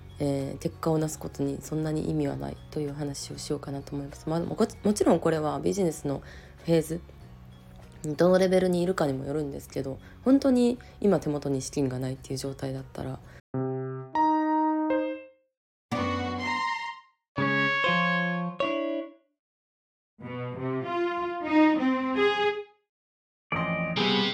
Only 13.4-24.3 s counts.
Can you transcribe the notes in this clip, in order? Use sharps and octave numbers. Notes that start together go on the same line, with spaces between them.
C3
D#4 A#5
C5
F#2 B3 D4 F#4
A#5 C6
C#3 G#3 C#4 C#5
F3 F4 C5
D4 E4 C#5
B2
C3
F4
D#4
C4
G#4
A1 F2 D5 D#5 C6
C3 G3 B3 C4 G#4